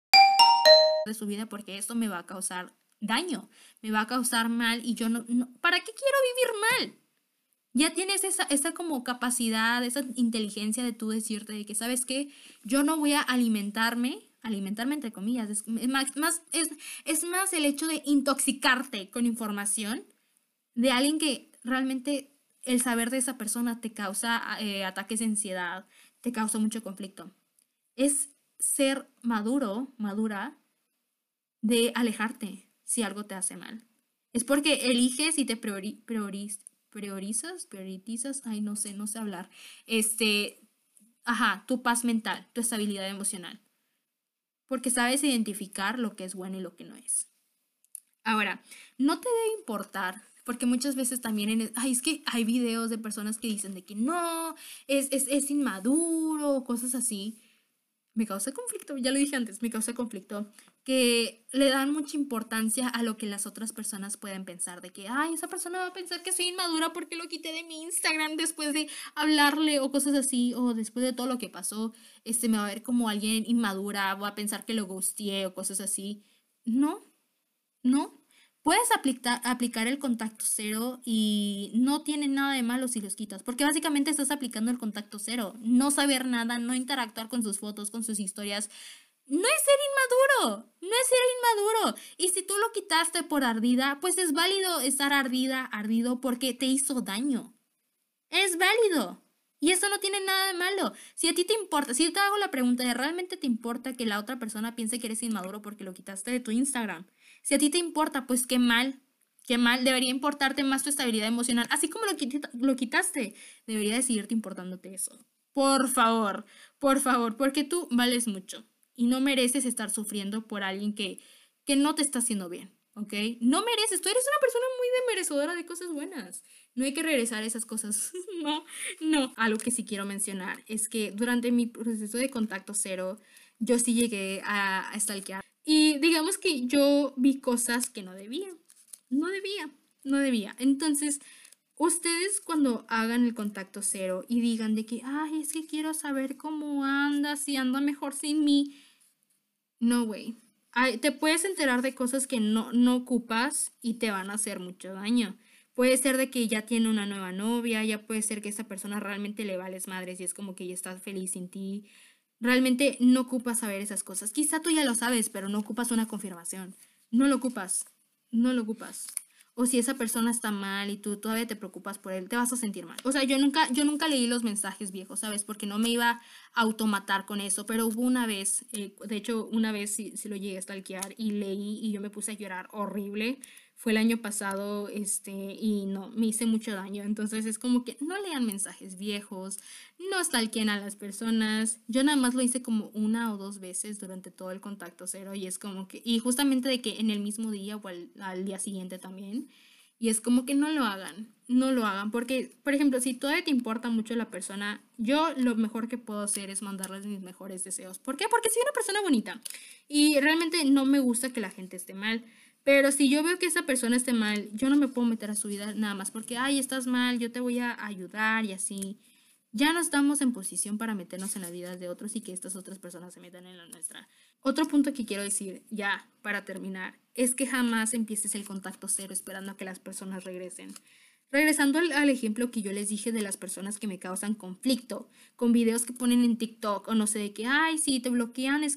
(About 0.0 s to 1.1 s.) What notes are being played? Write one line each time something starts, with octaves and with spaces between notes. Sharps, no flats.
G5
A#5
D#5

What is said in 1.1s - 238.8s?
de su vida porque eso me va a causar daño, me va a causar mal y yo no ¿para qué quiero vivir mal? Ya tienes esa, esa como capacidad, esa inteligencia de tú decirte de que, ¿sabes qué? Yo no voy a alimentarme, alimentarme entre comillas, es más, es, es más el hecho de intoxicarte con información de alguien que realmente el saber de esa persona te causa eh, ataques de ansiedad, te causa mucho conflicto. Es ser maduro, madura, de alejarte si algo te hace mal. Es porque eliges y te priori, priorizas, priorizas, ay, no sé, no sé hablar. Este, ajá, tu paz mental, tu estabilidad emocional. Porque sabes identificar lo que es bueno y lo que no es. Ahora, no te debe importar Porque muchas veces también, en, ay, es que hay videos de personas que dicen de que no, es, es, es inmaduro, cosas así. Me causa conflicto, ya lo dije antes, me causa conflicto que le dan mucha importancia a lo que las otras personas pueden pensar, de que, ay, esa persona va a pensar que soy inmadura porque lo quité de mi Instagram después de hablarle o cosas así, o después de todo lo que pasó, este, me va a ver como alguien inmadura, va a pensar que lo ghosteé o cosas así. No, no. Puedes aplicar, aplicar el contacto cero y no tiene nada de malo si los quitas, porque básicamente estás aplicando el contacto cero, no saber nada, no interactuar con sus fotos, con sus historias, no es ser inmaduro, no es ser inmaduro. Y si tú lo quitaste por ardida, pues es válido estar ardida, ardido, porque te hizo daño. Es válido. Y eso no tiene nada de malo. Si a ti te importa, si yo te hago la pregunta de realmente te importa que la otra persona piense que eres inmaduro porque lo quitaste de tu Instagram. Si a ti te importa, pues qué mal. Qué mal. Debería importarte más tu estabilidad emocional. Así como lo, lo quitaste, debería de seguirte importándote eso. Por favor, por favor, porque tú vales mucho y no mereces estar sufriendo por alguien que, que no te está haciendo bien, ¿ok? No mereces, tú eres una persona muy demerecedora de cosas buenas. No hay que regresar a esas cosas. no, no. Algo que sí quiero mencionar es que durante mi proceso de contacto cero, yo sí llegué a, a stalkear. Y digamos que yo vi cosas que no debía. No debía, no debía. Entonces, ustedes cuando hagan el contacto cero y digan de que, ay, es que quiero saber cómo anda, si anda mejor sin mí, no, güey. Te puedes enterar de cosas que no, no ocupas y te van a hacer mucho daño. Puede ser de que ya tiene una nueva novia, ya puede ser que esa persona realmente le vales madres y es como que ya está feliz sin ti. Realmente no ocupas saber esas cosas. Quizá tú ya lo sabes, pero no ocupas una confirmación. No lo ocupas. No lo ocupas o si esa persona está mal y tú todavía te preocupas por él, te vas a sentir mal. O sea, yo nunca, yo nunca leí los mensajes viejos, ¿sabes? Porque no me iba a automatar con eso, pero hubo una vez, eh, de hecho, una vez sí, sí, lo llegué a stalkear y leí y yo me puse a llorar horrible fue el año pasado este, y no, me hice mucho daño. Entonces es como que no lean mensajes viejos, no stalkeen a las personas. Yo nada más lo hice como una o dos veces durante todo el contacto cero y es como que, y justamente de que en el mismo día o al, al día siguiente también. Y es como que no lo hagan, no lo hagan, porque, por ejemplo, si todavía te importa mucho la persona, yo lo mejor que puedo hacer es mandarles mis mejores deseos. ¿Por qué? Porque soy una persona bonita y realmente no me gusta que la gente esté mal. Pero si yo veo que esa persona esté mal, yo no me puedo meter a su vida nada más porque, ay, estás mal, yo te voy a ayudar y así. Ya no estamos en posición para meternos en la vida de otros y que estas otras personas se metan en la nuestra. Otro punto que quiero decir, ya para terminar, es que jamás empieces el contacto cero esperando a que las personas regresen. Regresando al, ejemplo que yo les dije de las personas que me causan conflicto, con videos que ponen en TikTok o no sé de que, ay, si te bloquean es